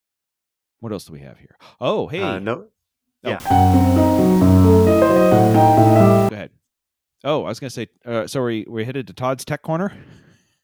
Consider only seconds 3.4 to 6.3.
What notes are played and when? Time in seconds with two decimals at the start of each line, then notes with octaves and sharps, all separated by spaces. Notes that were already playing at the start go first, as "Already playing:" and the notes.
3.45 G5
3.50 F#2 F#5
3.74 C4
3.96 D#4
4.19 F#3
4.41 F#2
4.64 A3
4.87 E4 D#5
5.02 C5
5.09 F#3
5.16 D#5
5.31 A2 F#5
5.54 D#4 G5
5.77 A2 E5
5.87 D#5
5.96 E5
6.00 G3